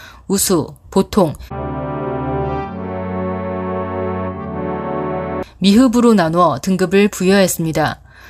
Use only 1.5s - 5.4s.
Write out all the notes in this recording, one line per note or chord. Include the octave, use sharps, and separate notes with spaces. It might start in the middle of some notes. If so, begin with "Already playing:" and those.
Already playing: D2 C3 G3
F#4
G4
F#2 F#3 A3
F#4
A4
E2 D3 F#3 A3 G4
C4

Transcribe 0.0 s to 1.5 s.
우수, 보통,